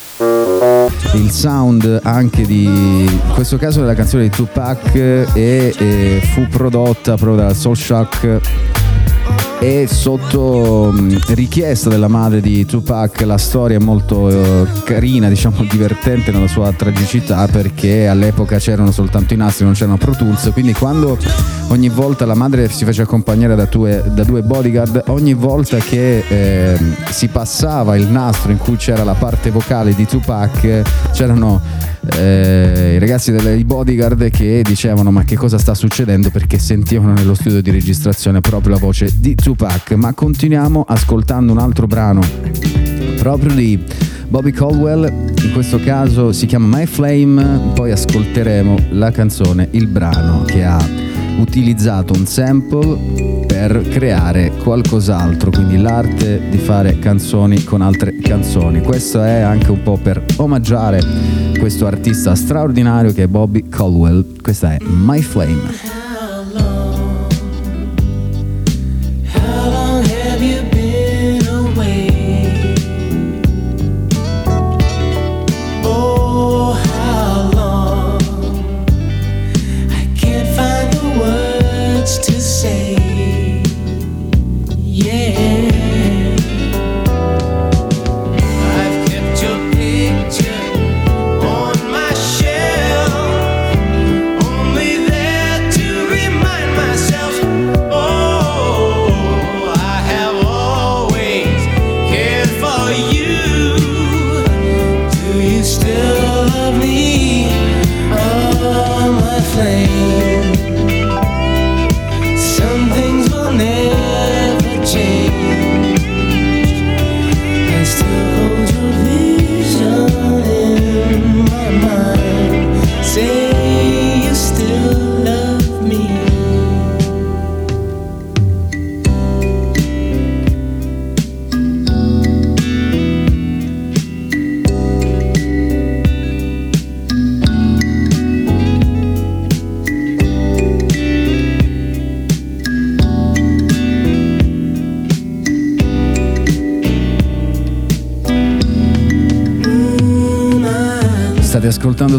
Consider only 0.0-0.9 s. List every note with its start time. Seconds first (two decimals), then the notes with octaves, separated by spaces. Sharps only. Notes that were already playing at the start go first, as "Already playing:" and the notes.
0.20 A#2
0.46 F#2
0.61 B2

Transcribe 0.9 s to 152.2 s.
il sound anche di in questo caso della canzone di Tupac e, e fu prodotta proprio dalla Soul Shock e sotto mh, richiesta della madre di Tupac la storia è molto eh, carina, diciamo divertente nella sua tragicità perché all'epoca c'erano soltanto i nastri, non c'erano Pro Tools, quindi quando ogni volta la madre si fece accompagnare da due, da due bodyguard, ogni volta che eh, si passava il nastro in cui c'era la parte vocale di Tupac c'erano eh, i ragazzi dei bodyguard che dicevano ma che cosa sta succedendo? Perché sentivano nello studio di registrazione proprio la voce di Tupac ma continuiamo ascoltando un altro brano proprio di Bobby Caldwell in questo caso si chiama My Flame poi ascolteremo la canzone il brano che ha utilizzato un sample per creare qualcos'altro, quindi l'arte di fare canzoni con altre canzoni. Questo è anche un po' per omaggiare questo artista straordinario che è Bobby Caldwell. Questa è My Flame. Ascoltando